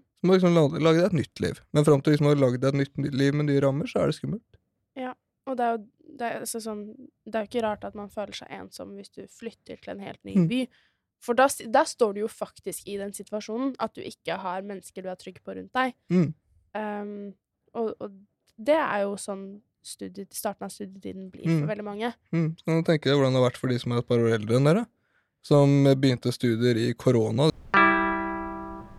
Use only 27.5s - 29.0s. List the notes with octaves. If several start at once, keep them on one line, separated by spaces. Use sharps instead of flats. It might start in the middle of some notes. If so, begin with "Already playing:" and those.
G3 E4